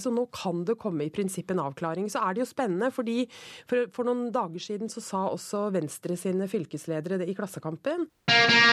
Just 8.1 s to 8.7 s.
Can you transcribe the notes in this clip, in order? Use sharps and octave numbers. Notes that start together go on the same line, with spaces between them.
A#3
A#3